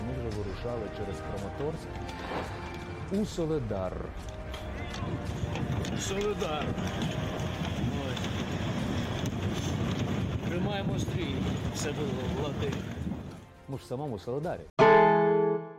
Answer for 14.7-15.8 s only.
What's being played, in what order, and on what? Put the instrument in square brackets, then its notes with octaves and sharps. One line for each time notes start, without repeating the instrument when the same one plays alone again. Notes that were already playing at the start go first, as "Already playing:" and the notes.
[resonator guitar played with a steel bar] E3 G#3 G#4 A4